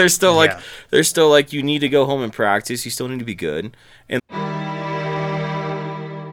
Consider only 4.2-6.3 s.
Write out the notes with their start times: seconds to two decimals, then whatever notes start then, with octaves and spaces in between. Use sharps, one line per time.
4.32 D#3 G3 E4